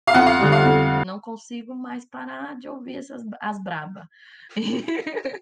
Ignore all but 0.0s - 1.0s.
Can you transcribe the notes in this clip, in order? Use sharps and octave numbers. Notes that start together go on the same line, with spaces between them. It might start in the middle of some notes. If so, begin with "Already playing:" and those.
F5
F2 F#5
F5
D3 G3
F5
F2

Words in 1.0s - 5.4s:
não consigo mais parar de ouvir essas as braba.